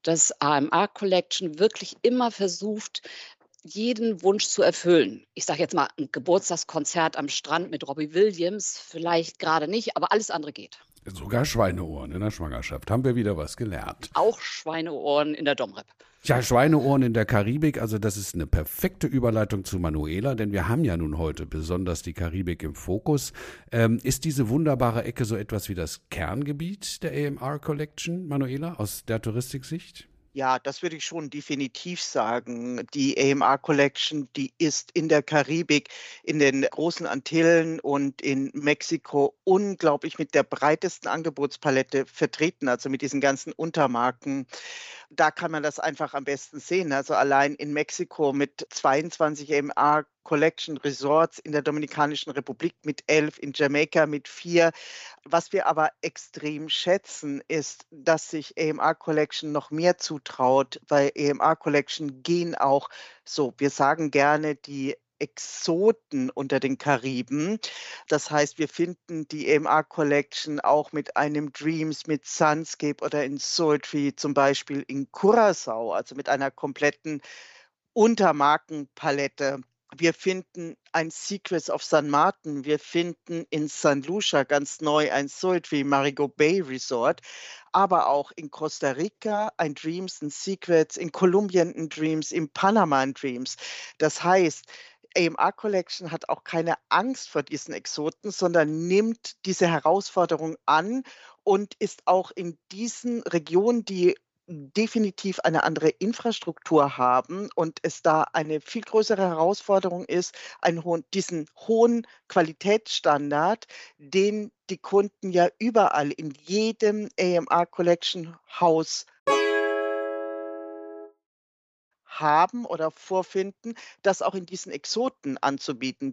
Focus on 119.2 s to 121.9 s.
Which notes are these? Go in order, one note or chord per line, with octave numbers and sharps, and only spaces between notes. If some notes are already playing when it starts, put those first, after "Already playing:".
E4 G#4 C#5